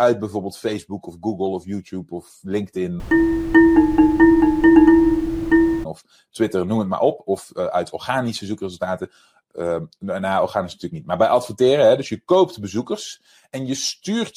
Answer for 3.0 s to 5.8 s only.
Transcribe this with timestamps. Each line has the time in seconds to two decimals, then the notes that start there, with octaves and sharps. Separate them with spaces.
3.11 E4
3.55 E4
3.76 D#4
3.98 D#4
4.20 E4
4.42 D#4
4.64 E4
4.76 D#4
4.87 E4
5.52 E4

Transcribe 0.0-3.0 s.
uit bijvoorbeeld Facebook of Google of YouTube of LinkedIn